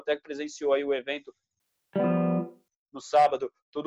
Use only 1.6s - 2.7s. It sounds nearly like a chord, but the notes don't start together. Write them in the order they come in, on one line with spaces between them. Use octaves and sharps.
G3 B3 F3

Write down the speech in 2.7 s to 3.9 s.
no sábado, todo